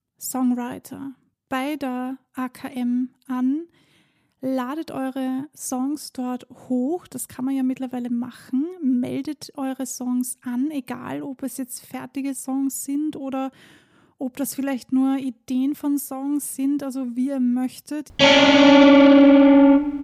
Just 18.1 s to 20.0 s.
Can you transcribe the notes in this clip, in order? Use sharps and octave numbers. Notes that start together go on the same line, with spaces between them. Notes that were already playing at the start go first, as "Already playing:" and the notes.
C#4 D4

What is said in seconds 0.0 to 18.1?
Songwriter bei der AKM an, ladet eure Songs dort hoch, das kann man ja mittlerweile machen, meldet eure Songs an, egal ob es jetzt fertige Songs sind oder ob das vielleicht nur Ideen von Songs sind, also wie ihr möchtet.